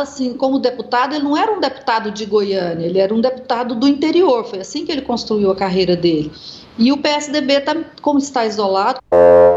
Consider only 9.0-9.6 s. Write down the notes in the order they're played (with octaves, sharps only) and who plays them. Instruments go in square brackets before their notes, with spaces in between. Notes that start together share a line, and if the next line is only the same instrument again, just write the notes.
[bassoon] F2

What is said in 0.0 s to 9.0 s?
assim, como deputado, ele não era um deputado de Goiânia, ele era um deputado do interior, foi assim que ele construiu a carreira dele. E o PSDB, tá, como está isolado,